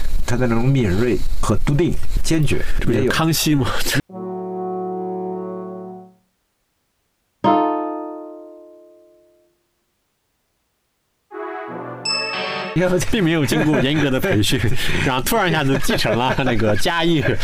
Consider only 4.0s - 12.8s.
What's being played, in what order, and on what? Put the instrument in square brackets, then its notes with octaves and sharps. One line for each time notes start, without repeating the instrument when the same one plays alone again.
[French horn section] A2 F#3
[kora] D#4 F4 A4
[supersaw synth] E4 F#4 G#4
B2 F3 D4
[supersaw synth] A4 C#5 D#5 [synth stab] E7
[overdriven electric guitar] F#3 G3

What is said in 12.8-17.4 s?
并没有经过严格的培训，然后突然一下子继承了那个家业，